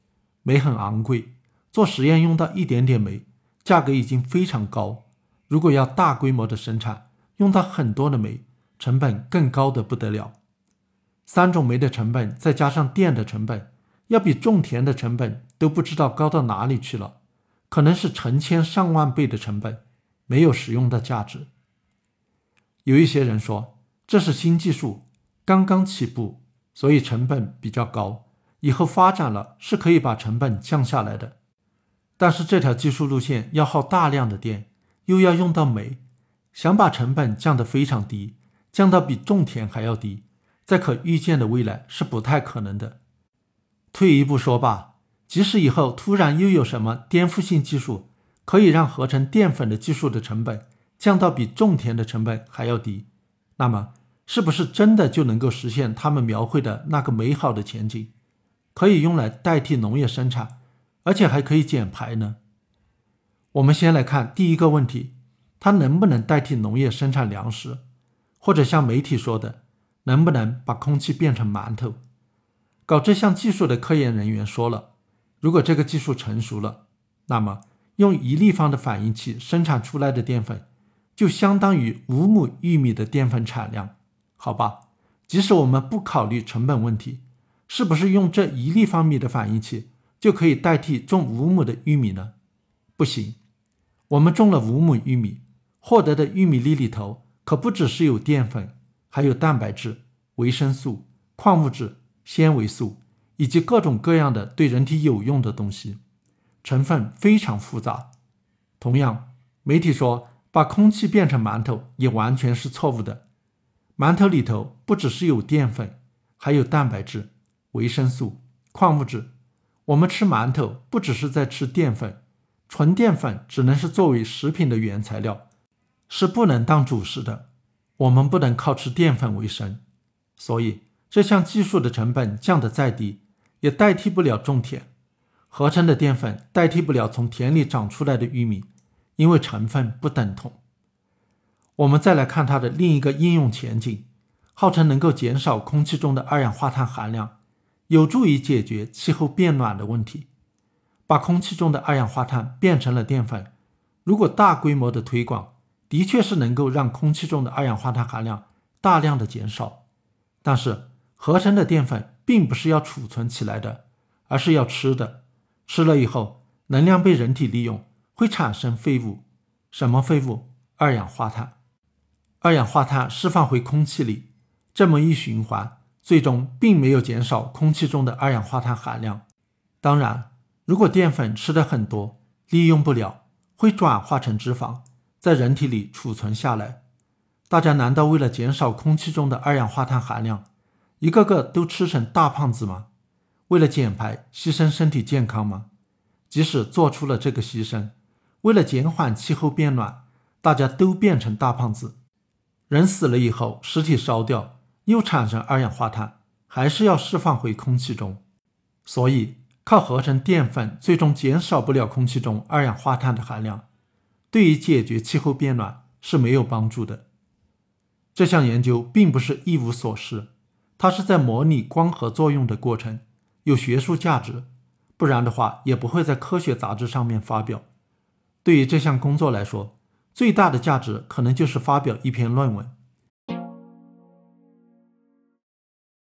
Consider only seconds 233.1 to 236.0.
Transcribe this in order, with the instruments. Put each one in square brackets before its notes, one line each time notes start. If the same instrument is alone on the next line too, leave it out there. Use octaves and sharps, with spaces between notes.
[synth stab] F3 A#3 C#4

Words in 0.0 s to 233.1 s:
酶很昂贵，做实验用到一点点酶，价格已经非常高。如果要大规模的生产，用到很多的酶，成本更高的不得了。三种酶的成本再加上电的成本，要比种田的成本都不知道高到哪里去了。可能是成千上万倍的成本，没有使用的价值。有一些人说这是新技术，刚刚起步，所以成本比较高，以后发展了是可以把成本降下来的。但是这条技术路线要耗大量的电，又要用到煤，想把成本降得非常低，降到比种田还要低，在可预见的未来是不太可能的。退一步说吧。即使以后突然又有什么颠覆性技术，可以让合成淀粉的技术的成本降到比种田的成本还要低，那么是不是真的就能够实现他们描绘的那个美好的前景，可以用来代替农业生产，而且还可以减排呢？我们先来看第一个问题，它能不能代替农业生产粮食，或者像媒体说的，能不能把空气变成馒头？搞这项技术的科研人员说了。如果这个技术成熟了，那么用一立方的反应器生产出来的淀粉，就相当于五亩玉米的淀粉产量，好吧？即使我们不考虑成本问题，是不是用这一立方米的反应器就可以代替种五亩的玉米呢？不行，我们种了五亩玉米，获得的玉米粒里头可不只是有淀粉，还有蛋白质、维生素、矿物质、纤维素。以及各种各样的对人体有用的东西，成分非常复杂。同样，媒体说把空气变成馒头也完全是错误的。馒头里头不只是有淀粉，还有蛋白质、维生素、矿物质。我们吃馒头不只是在吃淀粉，纯淀粉只能是作为食品的原材料，是不能当主食的。我们不能靠吃淀粉为生，所以这项技术的成本降得再低，也代替不了种田。合成的淀粉代替不了从田里长出来的玉米，因为成分不等同。我们再来看它的另一个应用前景，号称能够减少空气中的二氧化碳含量，有助于解决气候变暖的问题。把空气中的二氧化碳变成了淀粉，如果大规模的推广。的确是能够让空气中的二氧化碳含量大量的减少，但是合成的淀粉并不是要储存起来的，而是要吃的。吃了以后，能量被人体利用，会产生废物。什么废物？二氧化碳。二氧化碳释放回空气里，这么一循环，最终并没有减少空气中的二氧化碳含量。当然，如果淀粉吃的很多，利用不了，会转化成脂肪。在人体里储存下来，大家难道为了减少空气中的二氧化碳含量，一个个都吃成大胖子吗？为了减排牺牲身体健康吗？即使做出了这个牺牲，为了减缓气候变暖，大家都变成大胖子。人死了以后，尸体烧掉又产生二氧化碳，还是要释放回空气中。所以，靠合成淀粉最终减少不了空气中二氧化碳的含量。对于解决气候变暖是没有帮助的。这项研究并不是一无所事，它是在模拟光合作用的过程，有学术价值，不然的话也不会在科学杂志上面发表。对于这项工作来说，最大的价值可能就是发表一篇论文，